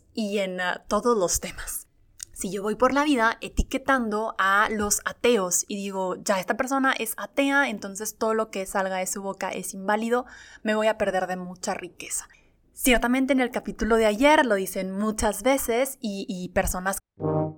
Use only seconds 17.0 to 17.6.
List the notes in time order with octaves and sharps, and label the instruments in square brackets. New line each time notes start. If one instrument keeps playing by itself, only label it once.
[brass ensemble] G1 G2 D#3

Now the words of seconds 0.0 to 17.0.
y en ah, todos los temas. Si yo voy por la vida etiquetando a los ateos y digo, ya esta persona es atea, entonces todo lo que salga de su boca es inválido, me voy a perder de mucha riqueza. Ciertamente en el capítulo de ayer lo dicen muchas veces y, y, personas